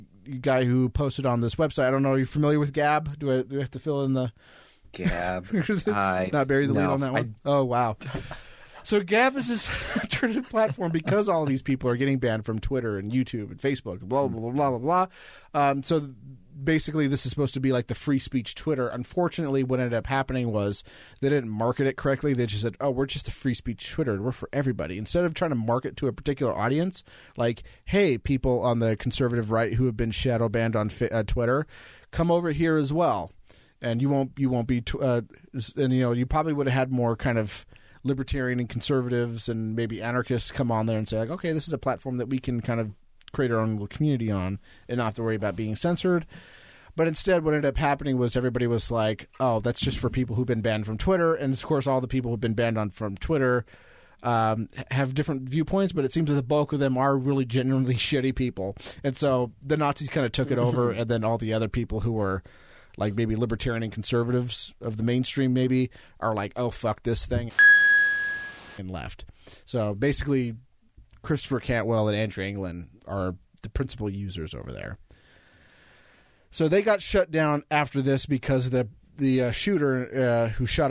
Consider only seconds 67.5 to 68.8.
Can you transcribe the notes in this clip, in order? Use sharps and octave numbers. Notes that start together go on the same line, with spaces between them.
G#6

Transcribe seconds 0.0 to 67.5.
guy who posted on this website. I don't know. Are you familiar with Gab? Do I do I have to fill in the Gab. I, not bury the lead on that I- one? oh wow. So Gab is this alternative platform because all these people are getting banned from Twitter and YouTube and Facebook, and blah blah blah blah blah blah. Um, so basically, this is supposed to be like the free speech Twitter. Unfortunately, what ended up happening was they didn't market it correctly. They just said, "Oh, we're just a free speech Twitter. We're for everybody." Instead of trying to market to a particular audience, like, "Hey, people on the conservative right who have been shadow banned on fi- uh, Twitter, come over here as well." And you won't you won't be tw- uh, and you know you probably would have had more kind of libertarian and conservatives and maybe anarchists come on there and say like okay this is a platform that we can kind of create our own little community on and not have to worry about being censored but instead what ended up happening was everybody was like oh that's just for people who've been banned from twitter and of course all the people who've been banned on from twitter um, have different viewpoints, but it seems that the bulk of them are really genuinely shitty people. And so the Nazis kind of took it over, and then all the other people who were like maybe libertarian and conservatives of the mainstream maybe are like, oh fuck this thing